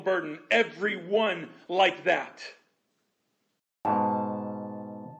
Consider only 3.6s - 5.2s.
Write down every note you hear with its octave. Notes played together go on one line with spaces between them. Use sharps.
G#2 B2 A5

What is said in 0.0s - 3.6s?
burden, every one like that.